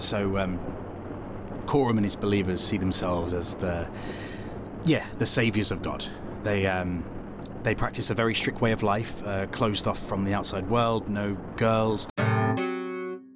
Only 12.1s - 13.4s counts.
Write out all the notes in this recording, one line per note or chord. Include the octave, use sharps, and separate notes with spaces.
F#2 A2 C3
F#3